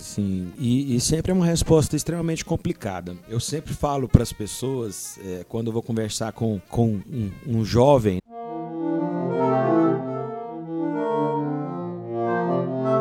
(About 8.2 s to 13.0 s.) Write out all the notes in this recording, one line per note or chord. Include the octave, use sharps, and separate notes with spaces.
A#3
E3
E3
D4
F3 D4
C3
C3 A#4
A3 A4
G4
E3 F4
C3 A4
G4
C3
A4
A#3
A#3
E3
E3
D4
A3 A#4
D3
D3
C4
F3
A#2
A#2
A#3
F3 C5
C3
D5
C3
A3
E5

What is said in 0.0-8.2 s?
Assim, e, e sempre é uma resposta extremamente complicada. Eu sempre falo pras pessoas, é, quando eu vou conversar com, com um, um jovem,